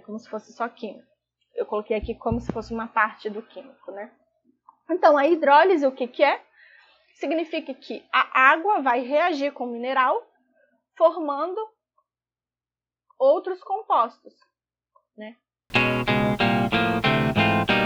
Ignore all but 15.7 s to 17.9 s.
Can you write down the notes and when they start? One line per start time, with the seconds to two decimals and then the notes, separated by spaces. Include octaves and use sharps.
15.75 B2 G#3 C#4
16.08 C#2 B2 G#3
16.40 C2 A#2 G3 A#3
16.72 A2 F3 A#3
17.04 D2 C3 E3 A3 C4
17.36 G#2 E3 A3 C4 F4
17.69 B2 G3 A#3 D#4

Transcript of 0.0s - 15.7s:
Como se fosse só químico. Eu coloquei aqui como se fosse uma parte do químico, né? Então, a hidrólise, o que, que é? Significa que a água vai reagir com o mineral, formando outros compostos, né?